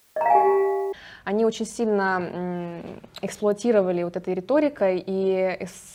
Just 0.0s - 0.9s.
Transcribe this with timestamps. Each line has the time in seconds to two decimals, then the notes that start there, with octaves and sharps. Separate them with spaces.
0.16 D#5
0.21 A#5
0.26 F5
0.30 G#5
0.35 G4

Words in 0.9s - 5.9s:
Они очень сильно эксплуатировали вот этой риторикой и